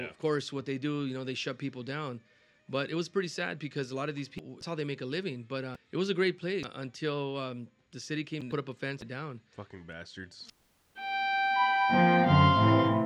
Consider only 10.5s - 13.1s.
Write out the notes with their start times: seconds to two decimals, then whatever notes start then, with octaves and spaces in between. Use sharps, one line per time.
11.00 G5
11.55 B5
11.89 F3 A#3 C4
12.26 F#2 D3 F5 C6
12.56 A2 C3 E3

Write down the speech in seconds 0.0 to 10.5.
Of course, what they do, you know, they shut people down. But it was pretty sad because a lot of these people, that's how they make a living. But uh, it was a great place until um, the city came and put up a fence down. Fucking bastards.